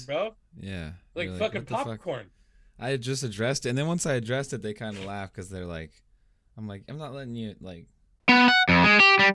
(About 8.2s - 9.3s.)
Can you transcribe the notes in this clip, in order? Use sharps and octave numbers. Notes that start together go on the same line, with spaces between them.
B3
F#5
F2
G#3
G4
G3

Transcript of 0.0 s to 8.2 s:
bro yeah, like You're fucking the fuck? popcorn I had just addressed it, and then once I addressed it, they kind of laugh because they're like, "I'm like, I'm not letting you like,